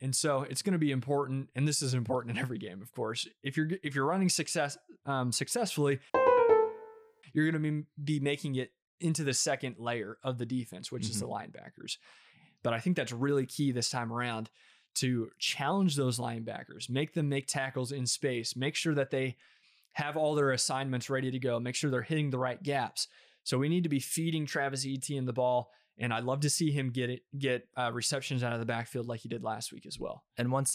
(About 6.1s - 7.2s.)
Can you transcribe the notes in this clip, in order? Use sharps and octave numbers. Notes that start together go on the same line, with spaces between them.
C5
B4
A#4
A4